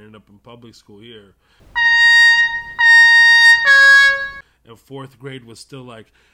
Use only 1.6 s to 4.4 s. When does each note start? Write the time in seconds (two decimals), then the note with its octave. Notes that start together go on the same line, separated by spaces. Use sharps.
1.77 A#5
2.80 A#5
3.66 C#5